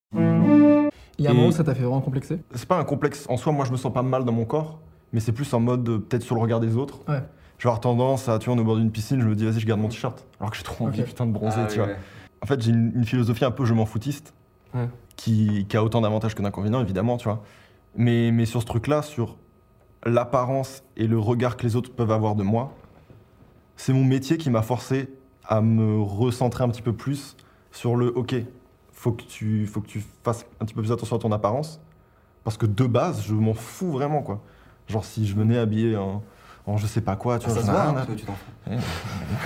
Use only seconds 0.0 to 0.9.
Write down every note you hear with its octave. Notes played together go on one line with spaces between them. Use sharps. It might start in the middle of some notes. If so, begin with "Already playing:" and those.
A2 E3
D4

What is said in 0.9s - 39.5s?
Il y a un moment où ça t'a fait vraiment complexer? C'est pas un complexe en soi, moi je me sens pas mal dans mon corps, mais c'est plus en mode euh, peut-être sur le regard des autres. Ouais. Je vais avoir tendance à, tu vois, on est au bord d'une piscine, je me dis, vas-y, je garde mon t-shirt. Alors que j'ai trop envie, putain, de bronzer, Ah, tu oui, vois. ouais. En fait, j'ai une, une philosophie un peu je m'en foutiste, Ouais. qui, qui a autant d'avantages que d'inconvénients, évidemment, tu vois. Mais, mais sur ce truc-là, sur l'apparence et le regard que les autres peuvent avoir de moi, c'est mon métier qui m'a forcé à me recentrer un petit peu plus sur le OK, faut que tu, faut que tu fasses un petit peu plus attention à ton apparence. Parce que de base, je m'en fous vraiment, quoi. Genre, si je venais habillé en, en je sais pas quoi, tu vois, Ça se voit, hein, tu t'en fous.